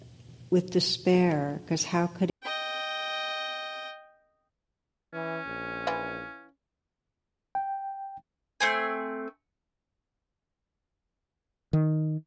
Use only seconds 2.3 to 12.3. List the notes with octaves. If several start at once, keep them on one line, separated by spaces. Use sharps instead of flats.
D#5 G5
E3 C#4
A#1
E3 E4 F4
G5
A3 C4 G#5
D#3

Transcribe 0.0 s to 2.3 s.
with despair, because how could